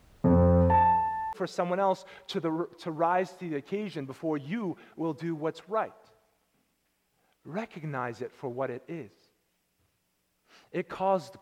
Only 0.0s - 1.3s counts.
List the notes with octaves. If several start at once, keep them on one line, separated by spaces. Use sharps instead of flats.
F2
A5